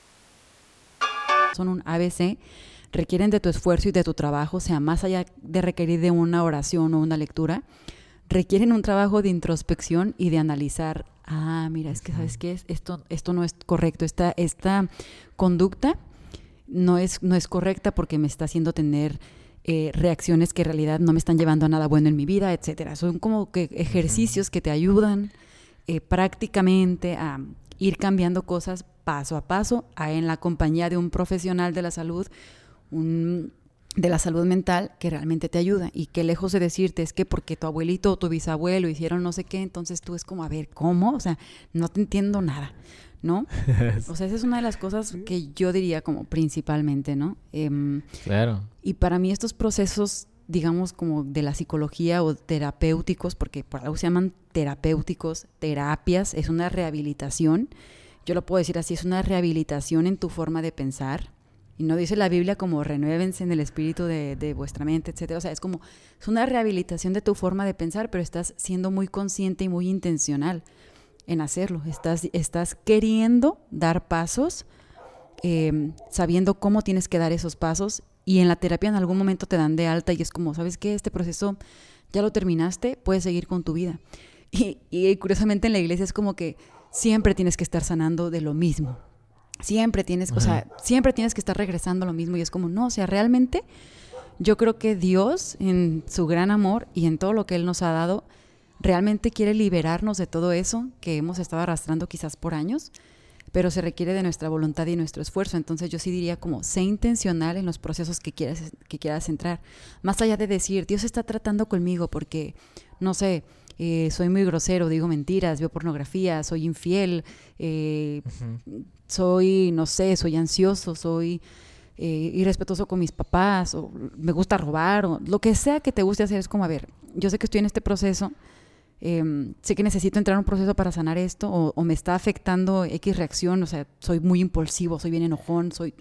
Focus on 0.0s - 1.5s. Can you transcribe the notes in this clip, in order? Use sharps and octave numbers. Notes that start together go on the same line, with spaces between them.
G#5 D6 F6
F#4 D5 G#5 A5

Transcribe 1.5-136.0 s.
son un ABC, requieren de tu esfuerzo y de tu trabajo, o sea, más allá de requerir de una oración o una lectura, requieren un trabajo de introspección y de analizar, ah, mira, es que sabes qué es, esto, esto no es correcto, esta, esta conducta no es, no es correcta porque me está haciendo tener eh, reacciones que en realidad no me están llevando a nada bueno en mi vida, etcétera. Son como que ejercicios que te ayudan eh, prácticamente a ir cambiando cosas paso a paso, a, en la compañía de un profesional de la salud, un de la salud mental que realmente te ayuda y que lejos de decirte es que porque tu abuelito o tu bisabuelo hicieron no sé qué, entonces tú es como, a ver, ¿cómo? O sea, no te entiendo nada, ¿no? o sea, esa es una de las cosas que yo diría como principalmente, ¿no? Em, claro. Y para mí estos procesos, digamos, como de la psicología o terapéuticos, porque por algo se llaman terapéuticos, terapias, es una rehabilitación, yo lo puedo decir así, es una rehabilitación en tu forma de pensar, y no dice la Biblia como renuévense en el espíritu de, vuestra mente, etcétera. O sea, es como, es una rehabilitación de tu forma de pensar, pero estás siendo muy consciente y muy intencional en hacerlo. Estás, estás queriendo dar pasos, em, sabiendo cómo tienes que dar esos pasos. Y en la terapia en algún momento te dan de alta y es como, ¿sabes qué? Este proceso ya lo terminaste, puedes seguir con tu vida. Y, y curiosamente en la iglesia es como que siempre tienes que estar sanando de lo mismo Siempre tienes, o sea, siempre tienes que estar regresando a lo mismo y es como, no, o sea, realmente yo creo que Dios en su gran amor y en todo lo que Él nos ha dado, realmente quiere liberarnos de todo eso que hemos estado arrastrando quizás por años, pero se requiere de nuestra voluntad y nuestro esfuerzo. Entonces yo sí diría como, sé intencional en los procesos que quieras, que quieras entrar. Más allá de decir, Dios está tratando conmigo porque, no sé, eh, soy muy grosero, digo mentiras, veo pornografía, soy infiel, eh, soy, no sé, soy ansioso, soy eh, irrespetuoso con mis papás, o me gusta robar, o lo que sea que te guste hacer, es como, a ver, yo sé que estoy en este proceso, em, sé que necesito entrar en un proceso para sanar esto, o, me está afectando X reacción, o sea, soy muy impulsivo, soy bien enojón, soy